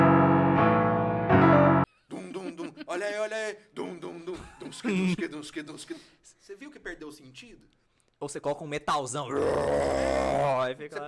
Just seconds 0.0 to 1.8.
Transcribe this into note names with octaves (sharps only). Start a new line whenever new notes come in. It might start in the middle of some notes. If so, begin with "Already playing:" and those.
Already playing: F#1 F#2 C#3 E3 E4
B1 A2 E3
F#1 F#2 C#3 F#4
E4
D4
E4